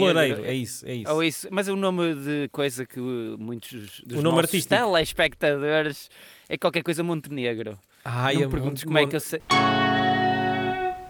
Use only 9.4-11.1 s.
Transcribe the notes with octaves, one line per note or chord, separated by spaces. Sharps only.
A2 C#3 F#3 F#4 C#6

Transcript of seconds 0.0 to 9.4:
Loureiro, é isso, é isso. Ou isso, mas é o nome de coisa que uh, muitos dos O nome nossos artístico. telespectadores é qualquer coisa Montenegro. Ai, não me perguntes como é que eu sei.